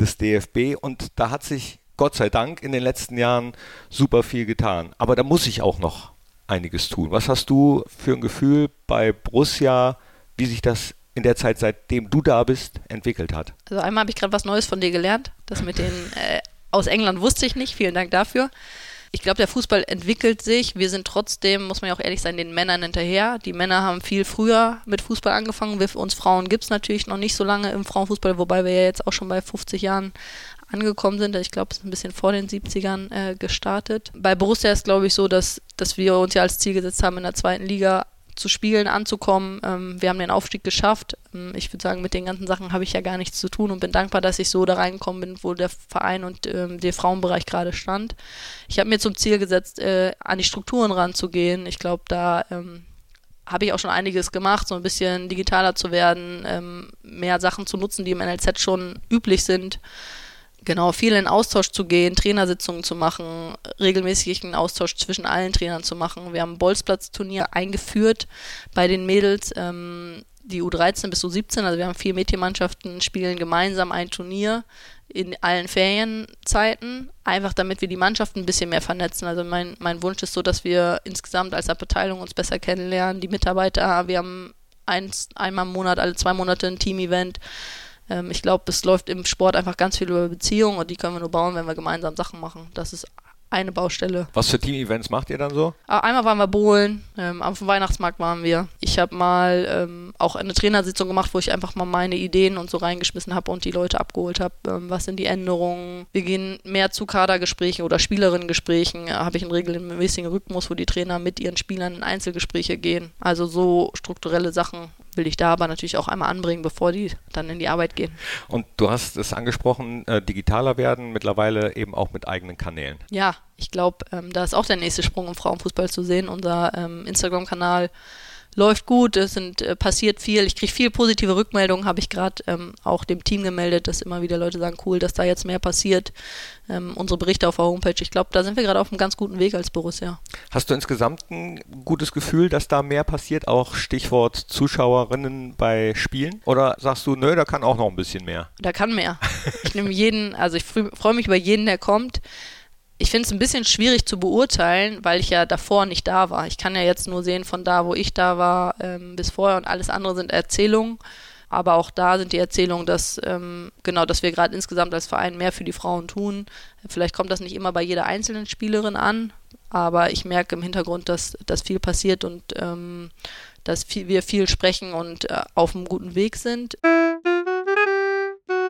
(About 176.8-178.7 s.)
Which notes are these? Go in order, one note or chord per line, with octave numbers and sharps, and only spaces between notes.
E4
F4
F#4
G4
G#4
G4
F#4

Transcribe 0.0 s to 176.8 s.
des DFB. Und da hat sich Gott sei Dank in den letzten Jahren super viel getan. Aber da muss ich auch noch einiges tun. Was hast du für ein Gefühl bei Borussia, wie sich das in der Zeit, seitdem du da bist, entwickelt hat? Also einmal habe ich gerade was Neues von dir gelernt. Das mit den äh, aus England wusste ich nicht. Vielen Dank dafür. Ich glaube, der Fußball entwickelt sich. Wir sind trotzdem, muss man ja auch ehrlich sein, den Männern hinterher. Die Männer haben viel früher mit Fußball angefangen. Wir, für uns Frauen gibt es natürlich noch nicht so lange im Frauenfußball, wobei wir ja jetzt auch schon bei 50 Jahren angekommen sind. Ich glaube, es ist ein bisschen vor den 70ern äh, gestartet. Bei Borussia ist, glaube ich, so, dass, dass wir uns ja als Ziel gesetzt haben, in der zweiten Liga zu spielen, anzukommen. Ähm, wir haben den Aufstieg geschafft. Ähm, ich würde sagen, mit den ganzen Sachen habe ich ja gar nichts zu tun und bin dankbar, dass ich so da reingekommen bin, wo der Verein und ähm, der Frauenbereich gerade stand. Ich habe mir zum Ziel gesetzt, äh, an die Strukturen ranzugehen. Ich glaube, da ähm, habe ich auch schon einiges gemacht, so ein bisschen digitaler zu werden, ähm, mehr Sachen zu nutzen, die im NLZ schon üblich sind. Genau, viel in Austausch zu gehen, Trainersitzungen zu machen, regelmäßig einen Austausch zwischen allen Trainern zu machen. Wir haben Bolzplatzturnier eingeführt bei den Mädels, ähm, die U13 bis U17, also wir haben vier Mädchenmannschaften, spielen gemeinsam ein Turnier in allen Ferienzeiten, einfach damit wir die Mannschaften ein bisschen mehr vernetzen. Also mein, mein Wunsch ist so, dass wir insgesamt als Abteilung uns besser kennenlernen, die Mitarbeiter, wir haben eins, einmal im Monat, alle zwei Monate ein Team-Event, ähm, ich glaube, es läuft im Sport einfach ganz viel über Beziehungen und die können wir nur bauen, wenn wir gemeinsam Sachen machen. Das ist eine Baustelle. Was für Team-Events macht ihr dann so? Ah, einmal waren wir bowlen, ähm, am Weihnachtsmarkt waren wir. Ich habe mal ähm, auch eine Trainersitzung gemacht, wo ich einfach mal meine Ideen und so reingeschmissen habe und die Leute abgeholt habe. Ähm, was sind die Änderungen? Wir gehen mehr zu Kadergesprächen oder Spielerinnengesprächen. Da habe ich einen regelmäßigen Rhythmus, wo die Trainer mit ihren Spielern in Einzelgespräche gehen. Also so strukturelle Sachen will ich da aber natürlich auch einmal anbringen, bevor die dann in die Arbeit gehen. Und du hast es angesprochen, äh, digitaler werden, mittlerweile eben auch mit eigenen Kanälen. Ja, ich glaube, ähm, da ist auch der nächste Sprung im Frauenfußball zu sehen. Unser ähm, Instagram-Kanal läuft gut, es sind, äh, passiert viel. Ich kriege viel positive Rückmeldungen, habe ich gerade ähm, auch dem Team gemeldet, dass immer wieder Leute sagen, cool, dass da jetzt mehr passiert. Ähm, unsere Berichte auf der Homepage, ich glaube, da sind wir gerade auf einem ganz guten Weg als Borussia. Hast du insgesamt ein gutes Gefühl, dass da mehr passiert, auch Stichwort Zuschauerinnen bei Spielen? Oder sagst du, nö, da kann auch noch ein bisschen mehr? Da kann mehr. Ich nehme jeden, also ich freue mich über jeden, der kommt ich finde es ein bisschen schwierig zu beurteilen, weil ich ja davor nicht da war. Ich kann ja jetzt nur sehen von da, wo ich da war, ähm, bis vorher und alles andere sind Erzählungen. Aber auch da sind die Erzählungen, dass ähm, genau, dass wir gerade insgesamt als Verein mehr für die Frauen tun. Vielleicht kommt das nicht immer bei jeder einzelnen Spielerin an, aber ich merke im Hintergrund, dass, dass viel passiert und ähm, dass viel, wir viel sprechen und äh, auf einem guten Weg sind.